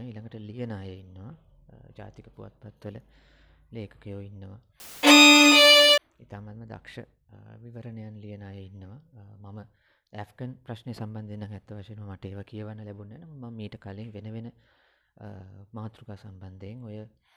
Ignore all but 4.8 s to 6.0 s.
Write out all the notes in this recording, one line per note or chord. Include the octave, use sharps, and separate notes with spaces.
D4 D#6
D5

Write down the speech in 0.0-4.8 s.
ඉළඟට ලියන අය ඉන්නවා. ජාතික පුවත් පත්වල ලේකකයෝ ඉන්නවා.